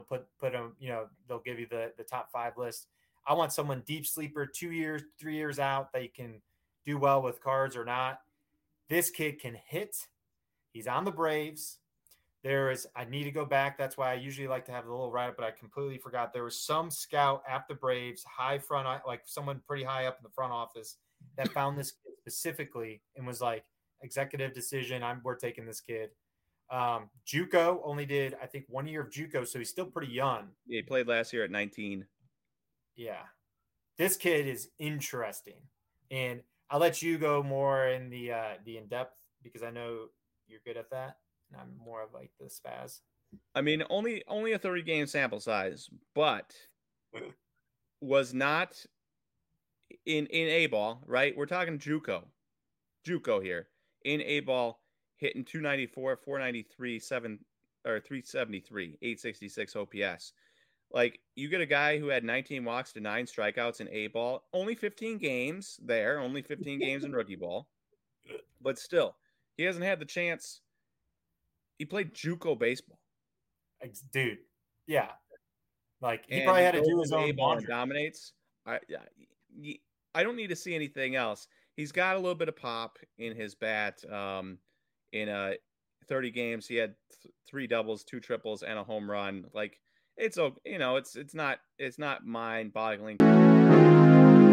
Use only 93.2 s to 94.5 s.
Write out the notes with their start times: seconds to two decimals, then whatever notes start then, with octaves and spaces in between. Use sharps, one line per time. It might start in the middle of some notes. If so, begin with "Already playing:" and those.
Already playing: E3 A3 C#4 F#4
93.69 D#3 G#3 C4 F4